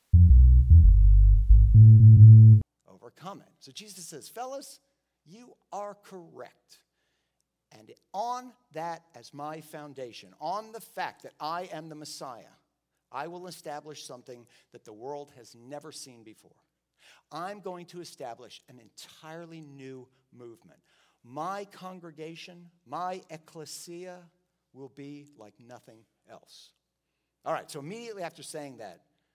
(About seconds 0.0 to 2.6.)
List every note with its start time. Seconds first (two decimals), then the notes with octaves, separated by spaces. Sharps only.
0.13 F2
0.29 B1
0.70 E2
0.83 G1
1.49 G#1
1.74 A2
2.00 A2
2.17 A2